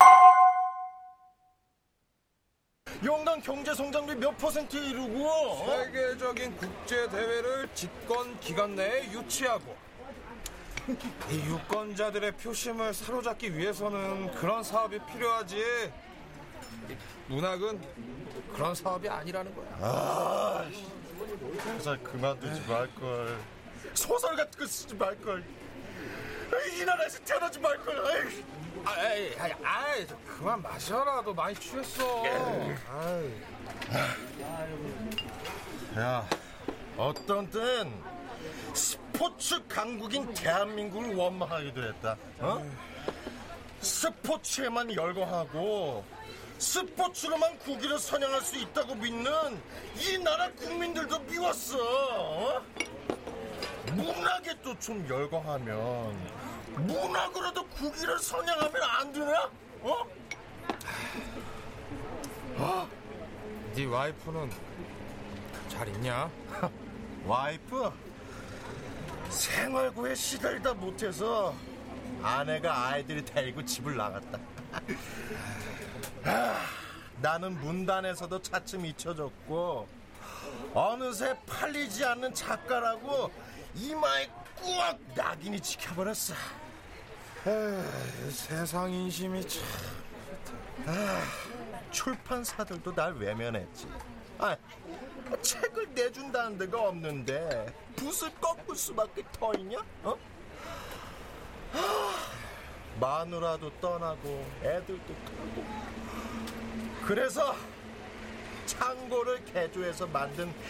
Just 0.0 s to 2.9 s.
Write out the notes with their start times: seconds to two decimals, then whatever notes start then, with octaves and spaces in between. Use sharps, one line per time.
0.01 F#5 C6